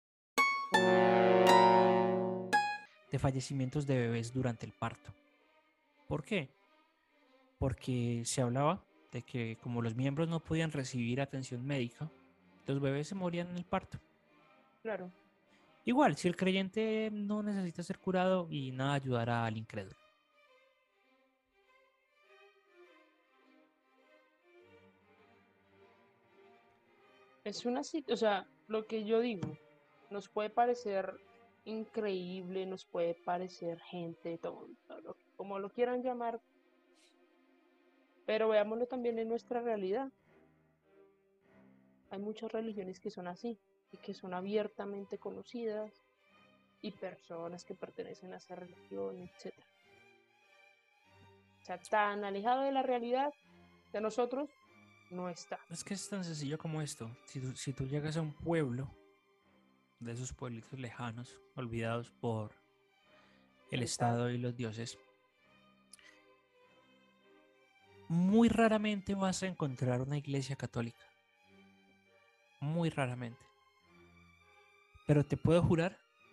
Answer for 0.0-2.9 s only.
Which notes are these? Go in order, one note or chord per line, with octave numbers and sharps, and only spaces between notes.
C#6
A#2 F#3 A5
A#5 B5
G#5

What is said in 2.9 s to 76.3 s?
de fallecimientos de bebés durante el parto. ¿Por qué? Porque se hablaba de que como los miembros no podían recibir atención médica, los bebés se morían en el parto. Claro. Igual, si el creyente no necesita ser curado y nada ayudará al incrédulo. Es una o sea, lo que yo digo, nos puede parecer increíble, nos puede parecer gente como lo quieran llamar, pero veámoslo también en nuestra realidad. Hay muchas religiones que son así y que son abiertamente conocidas y personas que pertenecen a esa religión, etc. O sea, tan alejado de la realidad de nosotros no está. Es que es tan sencillo como esto. Si tú, llegas a un pueblo, de esos pueblitos lejanos, olvidados por el, Estado y los dioses, muy raramente vas a encontrar una iglesia católica. Muy raramente. Pero te puedo jurar